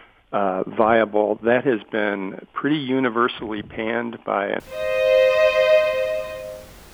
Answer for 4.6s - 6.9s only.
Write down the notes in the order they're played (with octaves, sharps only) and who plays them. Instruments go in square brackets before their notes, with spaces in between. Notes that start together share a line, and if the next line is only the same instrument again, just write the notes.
[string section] C5 D#5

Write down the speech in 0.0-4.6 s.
uh, viable. That has been pretty universally panned by a